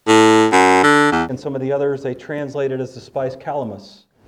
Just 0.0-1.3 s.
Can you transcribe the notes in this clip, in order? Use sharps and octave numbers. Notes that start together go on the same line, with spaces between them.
A2
F#2
D3
E2